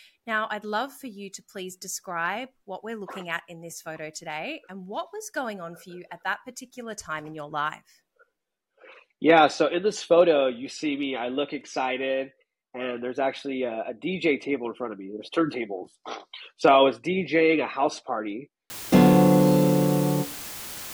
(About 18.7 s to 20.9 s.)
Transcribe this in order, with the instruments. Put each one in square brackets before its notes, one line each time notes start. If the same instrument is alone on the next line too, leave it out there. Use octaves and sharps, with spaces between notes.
[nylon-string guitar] D3 F#3 B3 F4 C5